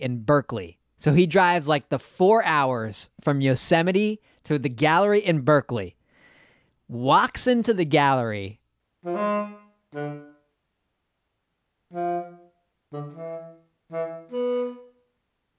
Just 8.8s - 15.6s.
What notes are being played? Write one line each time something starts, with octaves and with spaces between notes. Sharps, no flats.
F3
G#3
D3
F3
D3
E3
E3
B3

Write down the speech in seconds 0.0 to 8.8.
in Berkeley. So he drives like the 4 hours from Yosemite to the gallery in Berkeley. Walks into the gallery